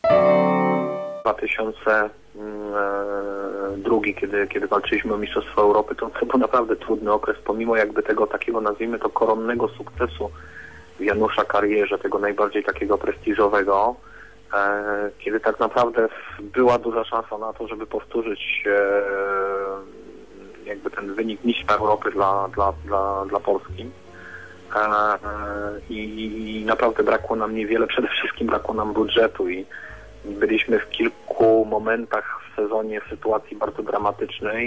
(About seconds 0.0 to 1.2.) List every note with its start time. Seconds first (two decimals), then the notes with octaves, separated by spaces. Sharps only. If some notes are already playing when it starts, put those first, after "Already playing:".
0.04 E5
0.10 D3 F#3 C4 F#4 D5